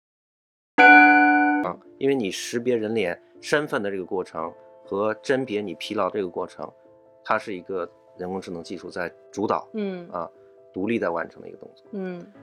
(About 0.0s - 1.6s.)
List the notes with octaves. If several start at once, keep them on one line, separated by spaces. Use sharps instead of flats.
D4 B4 F#5 F#6 D7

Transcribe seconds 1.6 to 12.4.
啊，因为你识别人脸身份的这个过程和甄别你疲劳这个过程，它是一个人工智能技术在主导。嗯。啊。独立在完成的一个动作，嗯，